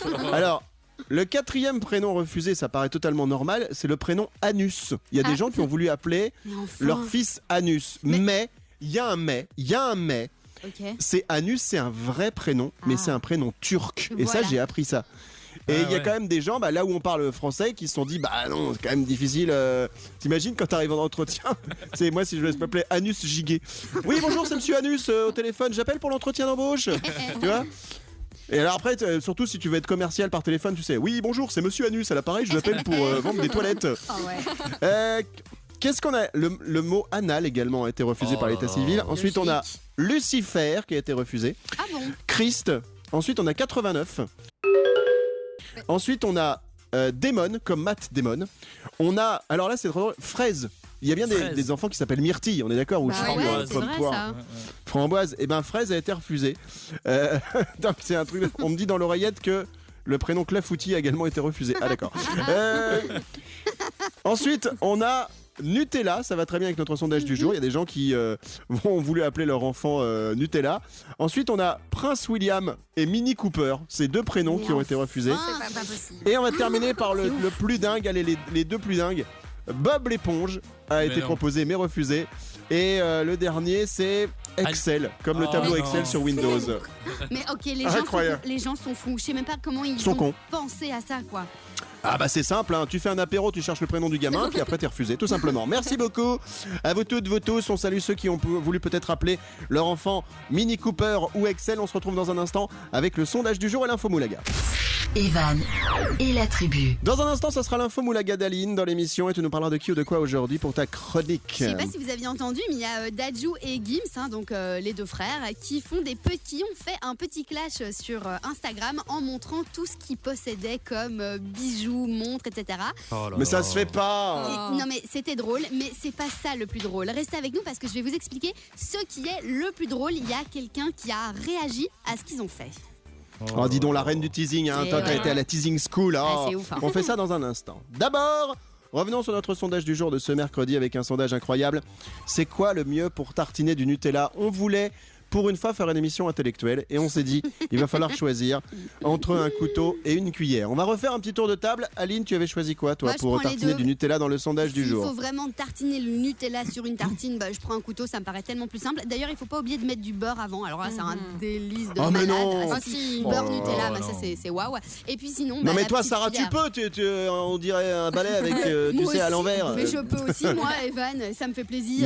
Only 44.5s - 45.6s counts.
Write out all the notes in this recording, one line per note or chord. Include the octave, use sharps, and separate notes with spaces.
G4
C#5
B4
G#4
B4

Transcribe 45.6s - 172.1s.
Ensuite, on a euh, Démon, comme Matt Démon. On a, alors là, c'est trop drôle, Fraise. Il y a bien des, enfants qui s'appellent Myrtille, on est d'accord Ou Bah Framboise, ouais, c'est pomme, vrai poire. ça. Framboise. Et ben, Fraise a été refusé. Euh, donc, c'est un truc. On me dit dans l'oreillette que le prénom Clafoutis a également été refusé. Ah, d'accord. Euh, ensuite, on a. Nutella, ça va très bien avec notre sondage du jour. Il y a des gens qui euh, ont voulu appeler leur enfant euh, Nutella. Ensuite, on a Prince William et Minnie Cooper, ces deux prénoms Mais qui ont été refusés. enfin. C'est pas, pas possible. Et on va terminer par le, le plus dingue, allez, les, les deux plus dingues. Bob l'éponge a Mais été non. proposé mais refusé. Et euh, le dernier, c'est Excel, comme le Oh, tableau non. Excel sur Windows. Mais ok, les gens, sont, Incroyable. les gens sont fous. Je sais même pas comment ils Sont ont cons. pensé à ça, quoi. Ah bah c'est simple, hein. tu fais un apéro, tu cherches le prénom du gamin, puis après t'es refusé, tout simplement. Merci beaucoup à vous toutes, vous tous. On salue ceux qui ont voulu peut-être appeler leur enfant Mini Cooper ou Excel. On se retrouve dans un instant avec le sondage du jour et l'info Moulaga. Evan et la tribu. Dans un instant, ça sera l'info Moulaga d'Aline dans l'émission et tu nous parleras de qui ou de quoi aujourd'hui pour ta chronique. Je sais pas si vous aviez entendu, mais il y a euh, Daju et Gims, hein, donc euh, les deux frères, qui font des petits, ont fait un petit clash sur euh, Instagram en montrant tout ce qu'ils possédaient comme euh, bijoux, montres, etc. Oh là Mais ça là. se fait pas. Et- non mais c'était drôle, mais c'est pas ça le plus drôle. Restez avec nous parce que je vais vous expliquer ce qui est le plus drôle. Il y a quelqu'un qui a réagi à ce qu'ils ont fait. Oh, dis donc, la reine du teasing, hein. Et toi, t'as ouais. été à la teasing school. Ah, oh. c'est ouf, hein. On fait ça dans un instant. D'abord, revenons sur notre sondage du jour de ce mercredi avec un sondage incroyable. C'est quoi le mieux pour tartiner du Nutella? On voulait. Pour une fois, faire une émission intellectuelle et on s'est dit, il va falloir choisir entre un couteau et une cuillère. On va refaire un petit tour de table. Aline, tu avais choisi quoi, toi, Moi, pour tartiner du Nutella dans le sondage du S'il faut jour vraiment tartiner le Nutella sur une tartine, bah, je prends un couteau, ça me paraît tellement plus simple. D'ailleurs, il faut pas oublier de mettre du beurre avant. Alors là, c'est un délice de Oh, mais malade. non. Ah, Ah, si, si. Beurre Oh, Nutella, oh, bah, ça c'est c'est waouh. Et puis sinon, Non bah, mais toi Sarah tu peux, tu, tu- on dirait un balai avec euh, tu sais à aussi, l'envers. Mais je peux aussi, moi, Evan, ça me fait plaisir.